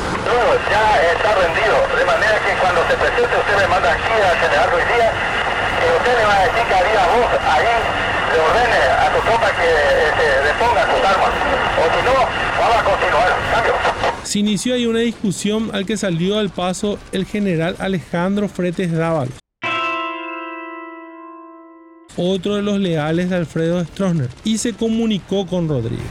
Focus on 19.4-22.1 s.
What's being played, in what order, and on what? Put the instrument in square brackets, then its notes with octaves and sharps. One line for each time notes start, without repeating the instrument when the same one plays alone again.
[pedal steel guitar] E4 F4 C5 E5 F5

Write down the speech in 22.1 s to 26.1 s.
otro de los leales de Alfredo Stroessner, y se comunicó con Rodríguez.